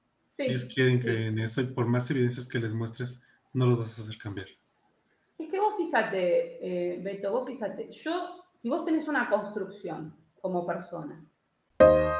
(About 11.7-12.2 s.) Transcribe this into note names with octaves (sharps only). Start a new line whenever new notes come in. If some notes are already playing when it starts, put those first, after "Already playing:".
D#2 C5 D#5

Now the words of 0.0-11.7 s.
Sí, Ellos quieren creer en eso y por más evidencias que les muestres, no los vas a hacer cambiar. Es que vos fíjate, eh, Beto, vos fíjate, yo si vos tenés una construcción como persona